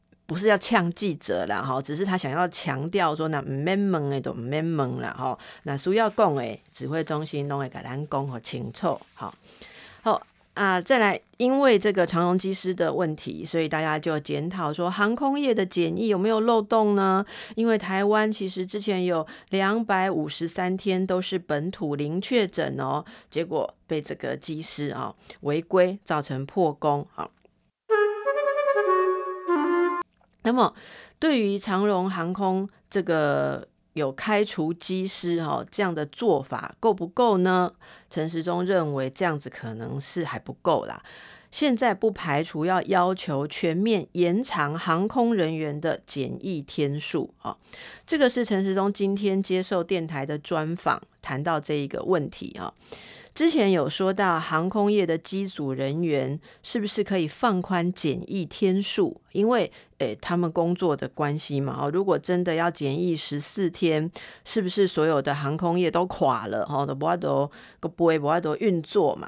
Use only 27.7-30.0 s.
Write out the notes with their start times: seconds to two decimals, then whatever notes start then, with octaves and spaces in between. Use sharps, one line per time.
27.90 A4
27.94 G#4
28.25 C#5
28.35 D5
28.45 C#5
28.56 D5
28.66 C#5
28.75 G#4
28.86 F#4
29.47 F4
29.56 D4
29.64 F4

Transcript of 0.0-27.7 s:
不是要呛记者啦，哈，只是他想要强调说，那免问诶，都免问了，哈。那需要讲诶，指挥中心拢会给咱讲好清楚，好，好。啊，再来，因为这个长荣机师的问题，所以大家就检讨说，航空业的检疫有没有漏洞呢？因为台湾其实之前有两百五十三天都是本土零确诊哦，结果被这个机师啊违规造成破功啊。